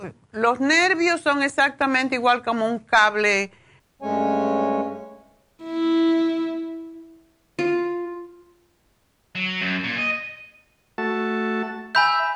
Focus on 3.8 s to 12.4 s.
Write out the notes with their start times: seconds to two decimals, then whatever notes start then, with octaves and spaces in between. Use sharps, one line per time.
4.02 G2 G#3 A3 C#4 C#5 G#5
5.64 E4
7.59 F4
9.35 F#3
9.61 F#2
9.84 A#2
9.98 D#5
10.98 A3 F#4 A5
11.95 E5 G#5 B5 G6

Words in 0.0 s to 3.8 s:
los nervios son exactamente igual como un cable